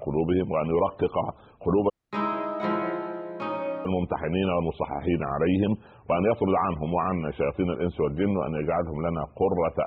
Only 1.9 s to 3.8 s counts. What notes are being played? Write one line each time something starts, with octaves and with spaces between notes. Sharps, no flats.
G#3 D#4 E4
F3 G#3 E4 F#5
C#4 D#4